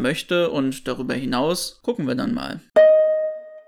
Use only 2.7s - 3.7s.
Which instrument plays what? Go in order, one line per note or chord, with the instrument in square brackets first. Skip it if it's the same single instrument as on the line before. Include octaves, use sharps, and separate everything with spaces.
[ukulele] D#5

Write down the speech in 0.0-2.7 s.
möchte und darüber hinaus gucken wir dann mal.